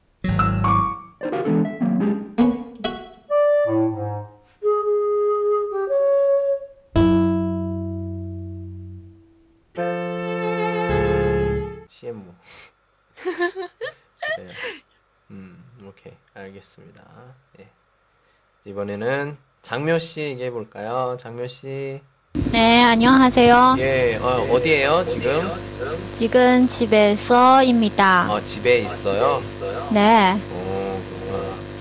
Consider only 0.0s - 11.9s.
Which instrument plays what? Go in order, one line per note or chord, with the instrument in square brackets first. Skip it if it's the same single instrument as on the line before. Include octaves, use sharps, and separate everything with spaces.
[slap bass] G#1 F#3
[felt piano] E6
C#6 D6
[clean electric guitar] D#4 C5 D5
F#4 G4 A#4 F5
E3 G#3 B3 D4 A4
E5
F#3 A#3 C4
G#3 C#4 D#4 G4 G#4
[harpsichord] A#3 B3 C#4
F#4 E5
[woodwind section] D5
A2
G#2
[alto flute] G#4
G#4
G4
C#5
[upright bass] F#2 [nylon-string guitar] E4
[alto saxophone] F3 [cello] A4
[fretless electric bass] C#2 A2 [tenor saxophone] G#4